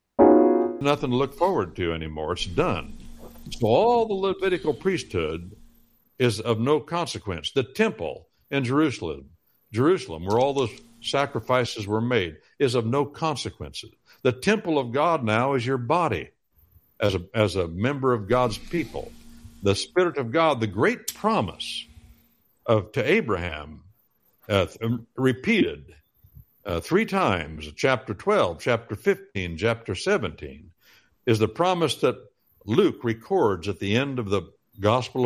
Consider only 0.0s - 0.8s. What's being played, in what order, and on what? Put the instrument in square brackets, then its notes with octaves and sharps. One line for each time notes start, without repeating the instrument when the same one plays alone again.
[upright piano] B3 C#4 D#4 F4 F#4 G#4